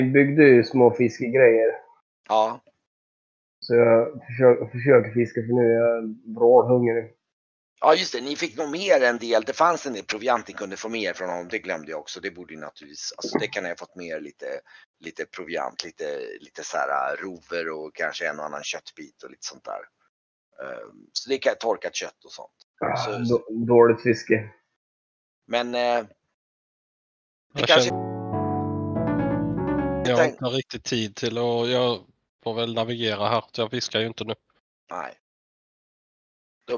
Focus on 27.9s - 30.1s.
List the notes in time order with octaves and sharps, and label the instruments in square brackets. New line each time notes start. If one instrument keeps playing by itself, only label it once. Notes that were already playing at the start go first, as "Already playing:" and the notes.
Already playing: [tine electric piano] A2 F#3 C#4 E4 A4 [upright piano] F#4
[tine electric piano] G2 D3 A3 E4
[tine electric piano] B1 A2 E3 [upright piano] E4
[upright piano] D4
C#4
D4
[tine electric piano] C#2 C#3 F#3 [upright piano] C#4
[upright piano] D4
C#4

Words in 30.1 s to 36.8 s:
känner jag inte- inte riktigt tid till och jag får väl navigera här. Jag fiskar ju inte nu. nej. Då